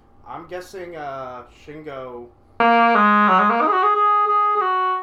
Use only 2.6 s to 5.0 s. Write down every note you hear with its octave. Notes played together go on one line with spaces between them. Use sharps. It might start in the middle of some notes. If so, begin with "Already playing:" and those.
Already playing: A#3
G#3
F#3
G#3
A#3
D#4
G#4
F#4
G#4
G#4
G#4
G#4
F#4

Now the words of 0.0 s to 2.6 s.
I'm guessing uh, Shingo